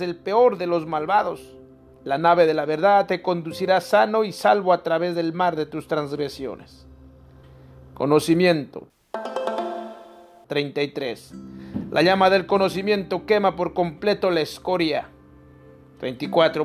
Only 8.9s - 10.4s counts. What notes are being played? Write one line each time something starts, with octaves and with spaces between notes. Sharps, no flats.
A3
C4
C5
A3
F4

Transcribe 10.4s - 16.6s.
33. La llama del conocimiento quema por completo la escoria. 34.